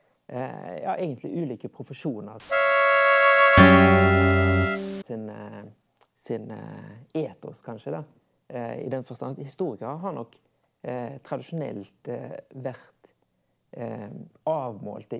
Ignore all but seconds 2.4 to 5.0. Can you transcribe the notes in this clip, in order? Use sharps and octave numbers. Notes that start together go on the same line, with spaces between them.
C#5 E5 F5
F#2 F#3 G3 C#4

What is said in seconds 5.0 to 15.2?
sin, eh, sin eh, etos, kanskje. da. Eh, I den forstand Historikere har nok tradisjonelt vært avmålte